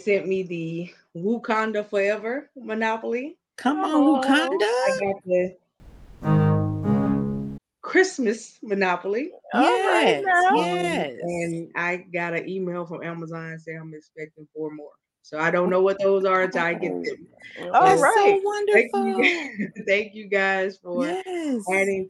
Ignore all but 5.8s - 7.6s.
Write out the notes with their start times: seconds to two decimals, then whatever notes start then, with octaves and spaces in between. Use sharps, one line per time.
6.22 G#1 G#2 D#3
6.84 C#2 C#3 G#3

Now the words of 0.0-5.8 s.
sent me the Wakanda Forever Monopoly. Come on, Wakanda. I got the